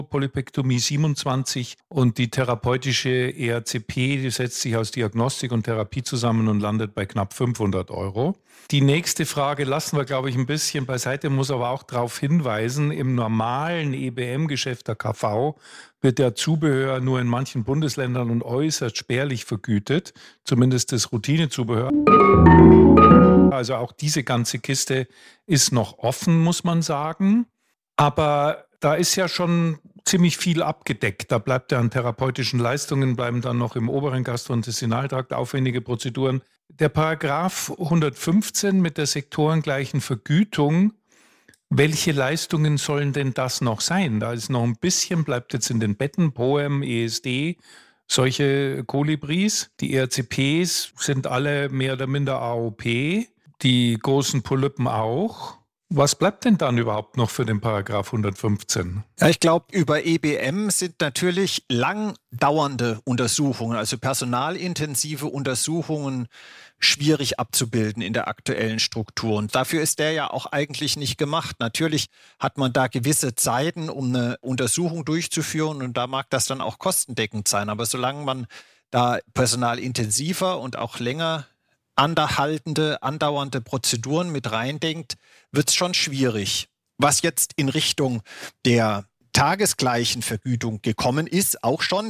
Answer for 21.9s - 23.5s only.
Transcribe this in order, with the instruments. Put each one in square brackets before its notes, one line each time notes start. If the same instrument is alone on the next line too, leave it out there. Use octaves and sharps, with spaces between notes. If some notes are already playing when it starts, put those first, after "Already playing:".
Already playing: [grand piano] D4
[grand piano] G3 [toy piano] A4
[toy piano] G4
[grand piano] E2
[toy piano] E4
[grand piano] A3 [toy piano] F#4
[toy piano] F#4
[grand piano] C#4
[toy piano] A4
[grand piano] F#3 [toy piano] B4
[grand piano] C#4